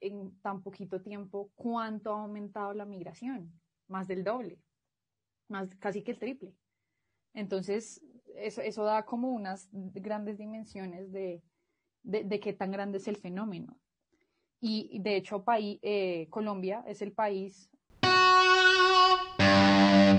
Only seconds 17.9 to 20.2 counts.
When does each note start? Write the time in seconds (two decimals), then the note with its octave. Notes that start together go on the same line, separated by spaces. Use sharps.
18.04 F#4
19.40 G2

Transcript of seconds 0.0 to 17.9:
en tan poquito tiempo cuánto ha aumentado la migración, más del doble más casi que el triple. Entonces, eso, da como unas grandes dimensiones de, de, de qué tan grande es el fenómeno. Y, de hecho, país, eh, Colombia es el país,